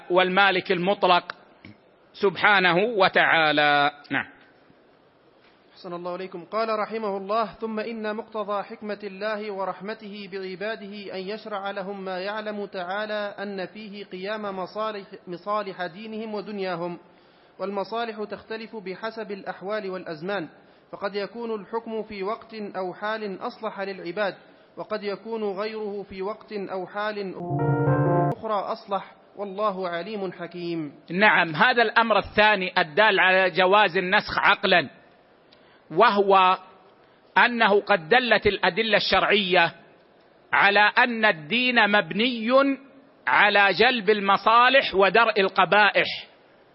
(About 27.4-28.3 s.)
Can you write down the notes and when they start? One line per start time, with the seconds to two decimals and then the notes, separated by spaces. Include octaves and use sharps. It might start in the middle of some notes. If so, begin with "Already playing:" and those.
Already playing: F3
27.50 D3
27.59 A#4
27.68 D3
27.87 D3 C5
28.05 F3